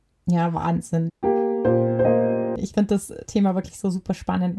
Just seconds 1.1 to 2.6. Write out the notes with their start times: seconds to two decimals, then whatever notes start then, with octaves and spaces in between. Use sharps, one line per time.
1.23 A#3 G4
1.65 A#2 C5
1.99 C5
2.05 A#3 D#5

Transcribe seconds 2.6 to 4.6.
Ich finde das Thema wirklich so super spannend.